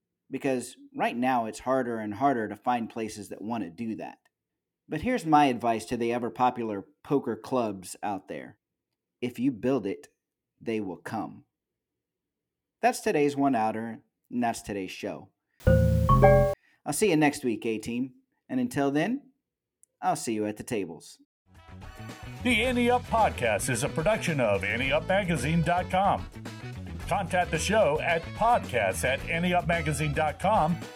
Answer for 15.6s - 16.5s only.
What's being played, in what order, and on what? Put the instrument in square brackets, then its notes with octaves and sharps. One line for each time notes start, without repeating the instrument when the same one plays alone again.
[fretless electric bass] D#2 A2 E3 [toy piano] C5
[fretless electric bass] F1 C3 G#3 [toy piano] C#6
[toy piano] G#4 D5 G5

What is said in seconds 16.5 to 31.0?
I'll see you next week, A Team. And until then, I'll see you at the tables. The Ante Up Podcast is a production of AnteUpMagazine.com. Contact the show at podcasts at AnteUpMagazine.com